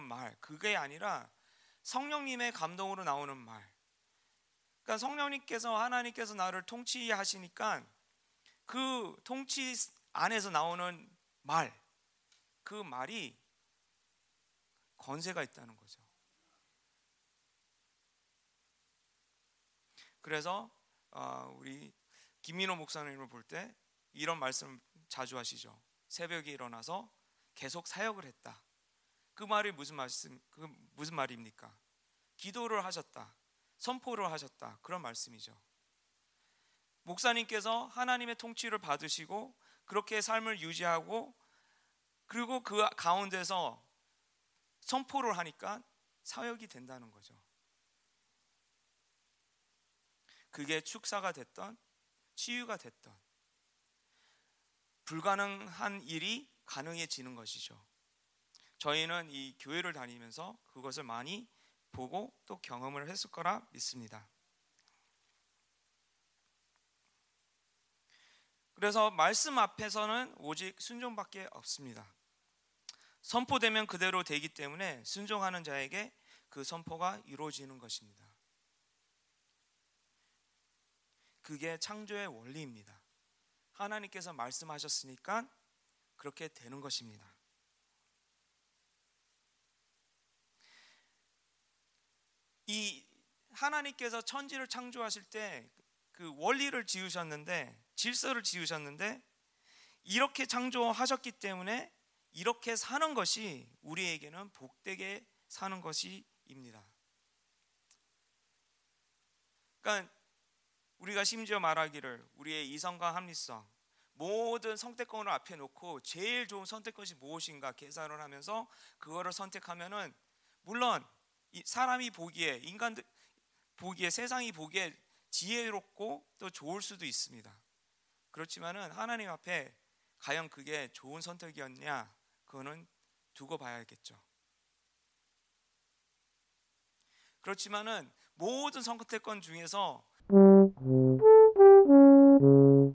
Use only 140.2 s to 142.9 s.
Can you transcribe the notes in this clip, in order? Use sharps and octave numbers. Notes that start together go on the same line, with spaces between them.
G3
C3
A4
G4
C#4
C#3